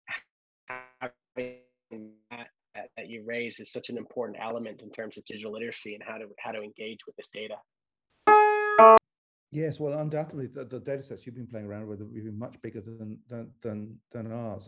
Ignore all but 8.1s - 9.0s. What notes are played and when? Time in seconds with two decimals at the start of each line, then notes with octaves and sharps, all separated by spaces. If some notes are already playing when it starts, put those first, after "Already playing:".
8.27 G#4
8.78 A3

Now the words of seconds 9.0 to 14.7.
Yes, well, undoubtedly, the, the data sets you've been playing around with have been much bigger than than than, than ours.